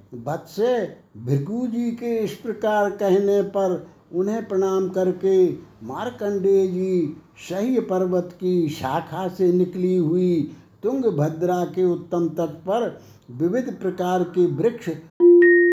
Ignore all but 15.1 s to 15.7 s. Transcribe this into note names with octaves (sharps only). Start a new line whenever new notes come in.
F4
A#6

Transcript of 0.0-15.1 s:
वत्स भृगु जी के इस प्रकार कहने पर उन्हें प्रणाम करके मार्कंडेय जी सह्य पर्वत की शाखा से निकली हुई तुंगभद्रा के उत्तम तट पर विविध प्रकार के वृक्ष